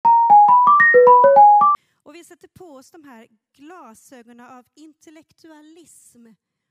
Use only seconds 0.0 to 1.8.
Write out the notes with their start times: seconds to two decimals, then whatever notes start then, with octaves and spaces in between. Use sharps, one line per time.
0.05 A#5
0.30 G#5
0.48 B5
0.67 D6
0.80 A#6
0.94 B4
1.07 B5
1.24 C#5
1.36 G#5
1.61 D6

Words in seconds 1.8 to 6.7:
Och vi sätter på oss de här glasögonen av intellektualism